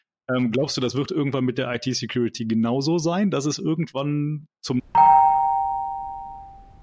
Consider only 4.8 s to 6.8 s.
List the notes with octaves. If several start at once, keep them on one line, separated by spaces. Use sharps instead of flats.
G5 A#5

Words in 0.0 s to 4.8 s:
Ähm, glaubst du, das wird irgendwann mit der IT-Security genauso sein, dass es irgendwann zum